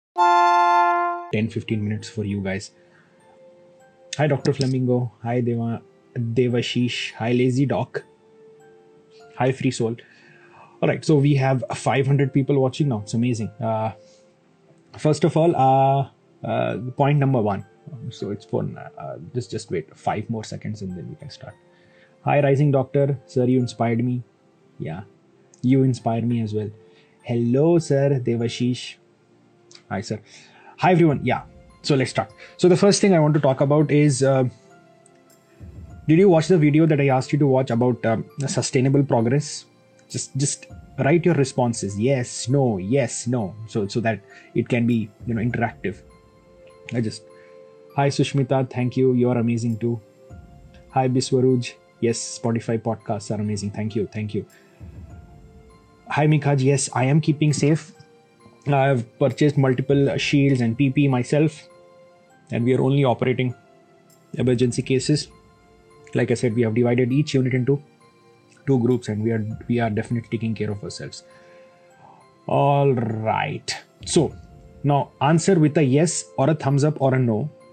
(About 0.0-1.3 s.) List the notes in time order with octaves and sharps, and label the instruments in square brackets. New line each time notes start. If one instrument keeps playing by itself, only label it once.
[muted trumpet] F4 [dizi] A5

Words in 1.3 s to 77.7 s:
10 15 minutes for you guys. Hi, Dr. Flamingo. Hi, Deva, Devashish. Hi, Lazy Doc. Hi, Free Soul. All right, so we have 500 people watching now. It's amazing. Uh, first of all, uh, uh, point number one. So it's fun. Uh, just just wait five more seconds and then we can start. Hi, Rising Doctor. Sir, you inspired me. Yeah, you inspired me as well. Hello, sir. Devashish. Hi, sir. Hi, everyone. Yeah, so let's start. So the first thing i want to talk about is uh, did you watch the video that i asked you to watch about um, sustainable progress? Just just write your responses. Yes no yes no. So so that it can be you know interactive. I just hi sushmita thank you. You're amazing too. Hi biswaruj. Yes spotify podcasts are amazing. Thank you thank you. Hi mikaj. Yes i am keeping safe I've purchased multiple shields and PP myself, and we are only operating emergency cases. Like I said, we have divided each unit into two groups, and we are we are definitely taking care of ourselves. All right. So now answer with a yes or a thumbs up or a no.